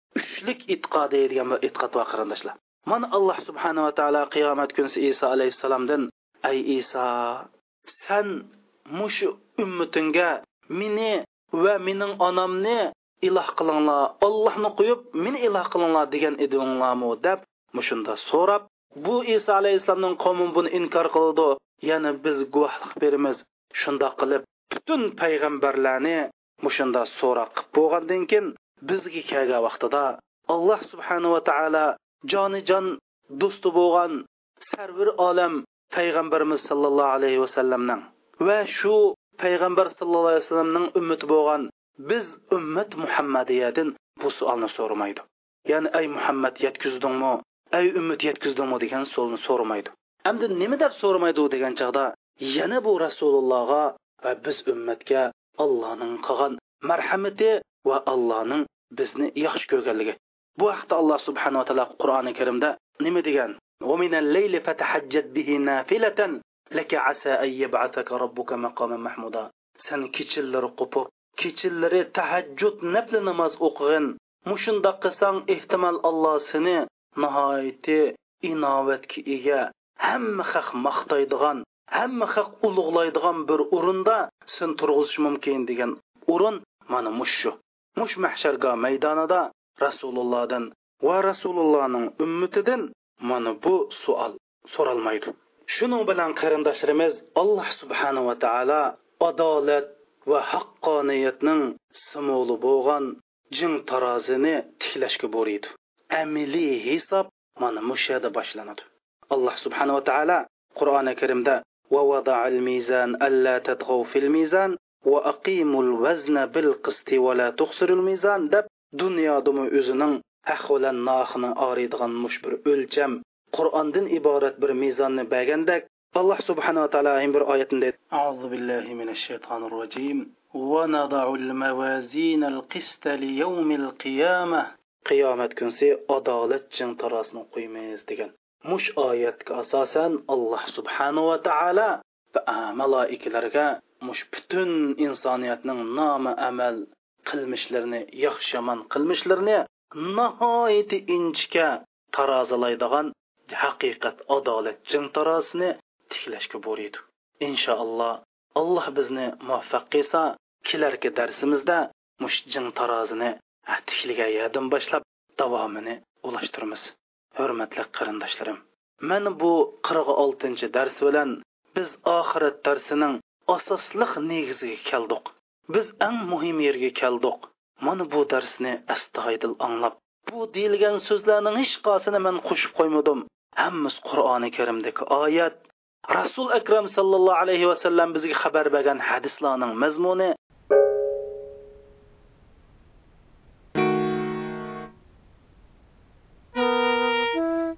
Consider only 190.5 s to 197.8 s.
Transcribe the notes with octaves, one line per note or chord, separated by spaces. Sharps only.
G#4 A4 C5 C#5 D#5 G5
D#3 A3 F#4 D7
B3 A#4
E4